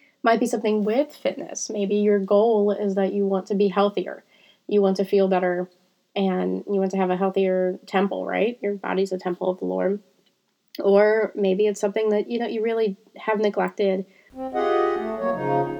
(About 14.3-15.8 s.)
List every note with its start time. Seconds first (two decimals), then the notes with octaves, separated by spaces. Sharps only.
14.35 C4
14.54 F4 G4 G#4 D#5 F#5
14.98 A3
15.19 F#3 A#3 C#5
15.33 C#3 F3 D#4